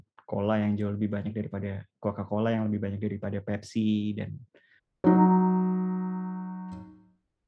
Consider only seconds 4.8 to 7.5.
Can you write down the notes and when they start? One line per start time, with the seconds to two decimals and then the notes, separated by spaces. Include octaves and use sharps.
5.04 F#3 D#4